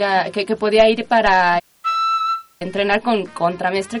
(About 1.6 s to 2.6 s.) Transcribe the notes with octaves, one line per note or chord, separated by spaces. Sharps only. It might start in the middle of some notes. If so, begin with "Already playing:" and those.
E6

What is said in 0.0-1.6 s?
a, que, podía ir para